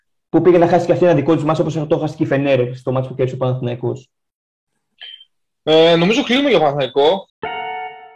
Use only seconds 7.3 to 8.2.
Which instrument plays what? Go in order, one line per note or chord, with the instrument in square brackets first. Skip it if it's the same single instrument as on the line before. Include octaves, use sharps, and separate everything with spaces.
[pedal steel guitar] A4 F5 F#5 A#5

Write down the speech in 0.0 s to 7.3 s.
που πήγε να χάσει και αυτή ένα δικό της μάτσο όπως το χάσει και η Φενέρε στο μάτσο που κέρδισε ο Παναθυναϊκό. Ε, νομίζω κλείνουμε για Παναθηναϊκό.